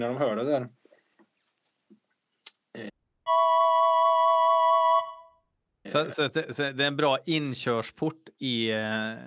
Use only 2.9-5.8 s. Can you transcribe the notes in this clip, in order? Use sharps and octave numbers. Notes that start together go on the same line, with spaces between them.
E5 B5 C#6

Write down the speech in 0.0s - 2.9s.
när de hör det där. Eh,